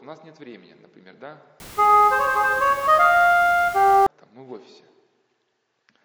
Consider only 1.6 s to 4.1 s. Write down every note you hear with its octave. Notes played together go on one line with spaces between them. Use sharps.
G#4
C5
C#5
C5
G#4
C5
C#5
C#5
D#5
F5
G4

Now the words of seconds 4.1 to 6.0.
Там, мы в офисе.